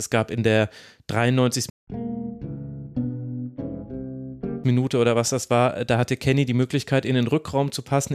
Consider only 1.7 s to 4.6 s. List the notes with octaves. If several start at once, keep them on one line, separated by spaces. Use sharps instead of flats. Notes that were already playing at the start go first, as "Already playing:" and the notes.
E1 G#3 A#3
C#2 A2 E3
B2 B3 D4
F1 G#2 E3 C#4
C2 C3
C#3 G3 A#3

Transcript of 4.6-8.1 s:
Minute oder was das war, da hatte Kenny die Möglichkeit, in den Rückraum zu passen,